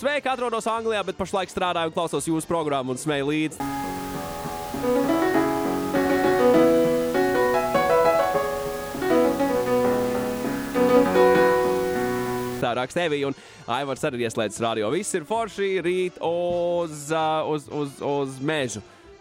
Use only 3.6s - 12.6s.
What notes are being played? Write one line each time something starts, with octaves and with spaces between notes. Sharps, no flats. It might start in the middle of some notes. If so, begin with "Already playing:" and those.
Already playing: C#3 G#4
F#2
E2
E2
C#3
B3
C#4
E2 E4
F#4
C#3 E4 G#4
F#2
E2 C#4 F#4
C#4 F#4
C#3 C#4 F#4
B3
E3 B3 E4
E3
B2 C#4 F#4
F#4 B4
B2
E5 G#5
E3 C#5 F#5
B4 E5
E2 E5 G#5
C#5 F#5
E2 G#4 C#5
E2
C#3
F#4
B3 E4
F#2 C#4
C#4
B3
B2
B3
C#2
C#2
C#3
F#2 B3
B3
C#4
F#2
F#4 B4
E3 F#4 B4
F#2
B2
B2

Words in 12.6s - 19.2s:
Tā raksta Evija un Aivars arī ieslēdzas radio. Viss ir forši rīt uz, uh, uz, uz, uz mežu.